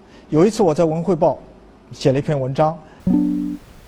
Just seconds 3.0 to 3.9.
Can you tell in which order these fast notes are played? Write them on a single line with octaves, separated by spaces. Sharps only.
F#3 B3 D4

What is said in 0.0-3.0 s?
有一次我在《文汇报》写了一篇文章。